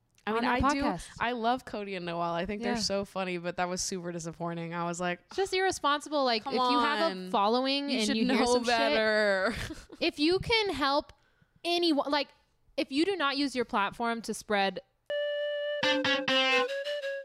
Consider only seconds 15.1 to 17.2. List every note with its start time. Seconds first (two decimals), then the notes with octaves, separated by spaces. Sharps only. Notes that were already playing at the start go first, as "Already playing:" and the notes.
Already playing: D5
15.82 D4 C5
16.05 C#4 C5
16.28 C4 C5
16.51 B4
16.68 C#5
16.84 D5
17.02 C#5